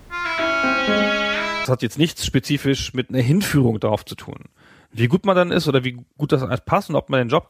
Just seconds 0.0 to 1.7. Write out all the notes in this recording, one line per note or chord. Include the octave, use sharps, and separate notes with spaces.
F4
E4
C#4 E4
C4
G#3
E4